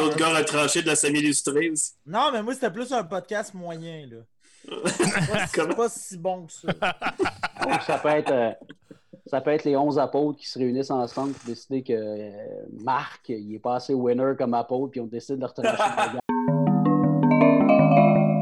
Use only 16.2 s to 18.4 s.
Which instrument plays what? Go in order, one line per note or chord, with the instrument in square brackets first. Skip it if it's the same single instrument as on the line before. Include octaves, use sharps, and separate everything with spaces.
[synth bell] B3
D#3
G3
D4
D#3
B3
D#5
C#4 D5 E5
G#3
D#5 F5
D#3
F5
G#3 D5 E5
D#3